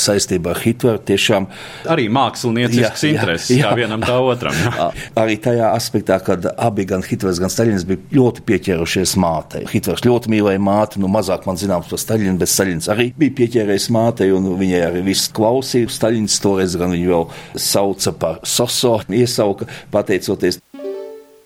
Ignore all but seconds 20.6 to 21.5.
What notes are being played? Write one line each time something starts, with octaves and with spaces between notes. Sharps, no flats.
C#4
D5
G4
D5
A4